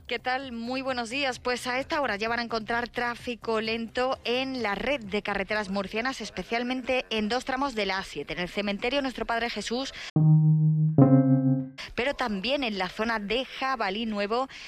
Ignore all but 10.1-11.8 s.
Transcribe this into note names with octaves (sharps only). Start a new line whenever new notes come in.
D#3
C#3 C4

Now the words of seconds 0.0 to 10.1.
¿Qué tal? Muy buenos días. Pues a esta hora ya van a encontrar tráfico lento en la red de carreteras murcianas, especialmente en dos tramos de la A7, en el cementerio Nuestro Padre Jesús,